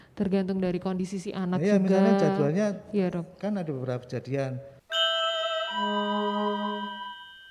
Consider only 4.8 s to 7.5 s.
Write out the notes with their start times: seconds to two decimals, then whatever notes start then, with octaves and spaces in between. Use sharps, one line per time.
4.92 E5 G6 F#7 G7
5.71 G#3 B5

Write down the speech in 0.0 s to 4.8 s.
tergantung dari kondisi si anak ya, juga misalnya jadwalnya ya, dok. kan ada beberapa kejadian